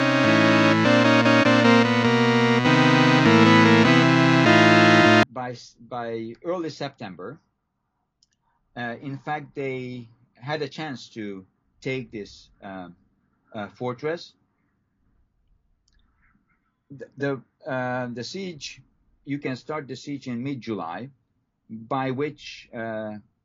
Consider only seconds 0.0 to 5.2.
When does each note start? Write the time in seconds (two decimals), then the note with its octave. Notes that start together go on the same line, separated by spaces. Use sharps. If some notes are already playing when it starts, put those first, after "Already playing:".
Already playing: C3 C#4 D#4
0.24 A2 E3
0.85 A#2 C4 D4
1.04 C#4 D#4
1.25 C#4 D#4
1.45 A#2 C4 D4
1.64 A#3 C4
1.85 B3
2.04 B2 A#3
2.65 C3 D#3 B3
3.25 A2 E3 A#3
3.46 B3
3.65 A#3
3.85 C3 E3 B3
4.45 A2 E3 D#4 F4
5.05 A2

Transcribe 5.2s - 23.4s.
by by early September, uh, in fact, they had a chance to take this uh, fortress. The the, the siege you can start the siege in mid-July, by which uh,